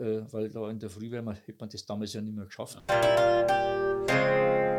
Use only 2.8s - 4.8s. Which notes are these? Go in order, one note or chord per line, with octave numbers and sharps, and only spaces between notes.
A#2 G3 F4
E4
F4
G4
C#3 F3 G#3 C4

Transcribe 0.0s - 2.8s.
äh, weil da in der Früh man, hätte man das damals ja nicht mehr geschafft